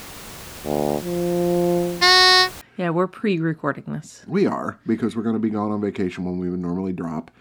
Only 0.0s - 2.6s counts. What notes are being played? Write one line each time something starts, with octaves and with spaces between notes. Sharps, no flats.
D2
F3
F#4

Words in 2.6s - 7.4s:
Yeah, we're pre-recording this. We are because we're going to be gone on vacation when we would normally drop.